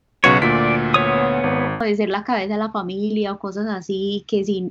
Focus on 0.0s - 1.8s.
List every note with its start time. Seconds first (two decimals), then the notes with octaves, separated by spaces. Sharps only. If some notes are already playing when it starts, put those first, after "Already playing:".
0.24 B1 C#3 F#4 B4 C#5
0.42 D2 A#2 D5 B6
0.94 B3 C#5 D#6
1.44 G#1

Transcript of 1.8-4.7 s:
de ser la cabeza de la familia o cosas así, que sin,